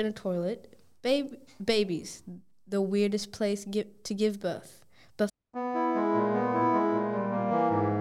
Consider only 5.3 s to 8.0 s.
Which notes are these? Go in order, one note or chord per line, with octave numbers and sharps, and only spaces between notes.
B3
E4
G#3
A#2
B3
E4
G#3
A#2
G3
A#3
E3
G#2